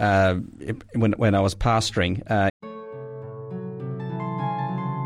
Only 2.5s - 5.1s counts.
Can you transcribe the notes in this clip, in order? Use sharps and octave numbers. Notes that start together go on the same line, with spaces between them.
A3 C#5
C3
A2
F#3
C3
A5
E3
C6
C#3 G#5
A5
F#3
C6